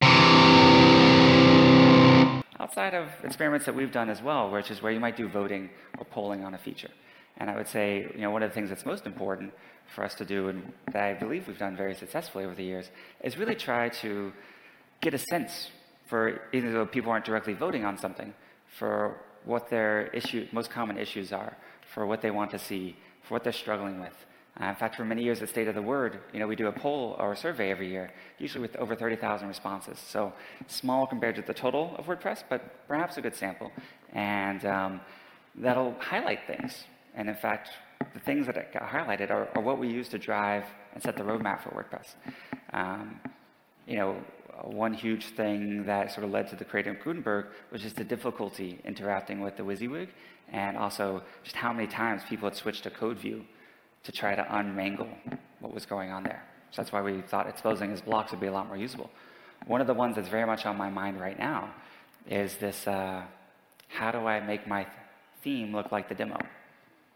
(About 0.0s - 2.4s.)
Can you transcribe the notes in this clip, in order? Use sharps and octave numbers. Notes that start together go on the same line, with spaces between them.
C3 E3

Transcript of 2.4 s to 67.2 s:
outside of experiments that we've done as well, which is where you might do voting or polling on a feature. And I would say, you know, one of the things that's most important for us to do, and that I believe we've done very successfully over the years, is really try to get a sense for, even though people aren't directly voting on something, for what their issue, most common issues are, for what they want to see, for what they're struggling with. Uh, in fact, for many years at State of the Word, you know, we do a poll or a survey every year, usually with over 30,000 responses. So small compared to the total of WordPress, but perhaps a good sample. And um, that'll highlight things. And in fact, the things that got highlighted are, are what we use to drive and set the roadmap for WordPress. Um, you know, one huge thing that sort of led to the creation of Gutenberg was just the difficulty interacting with the WYSIWYG, and also just how many times people had switched to code view to try to unmangle what was going on there. So that's why we thought exposing as blocks would be a lot more usable. One of the ones that's very much on my mind right now is this: uh, how do I make my theme look like the demo?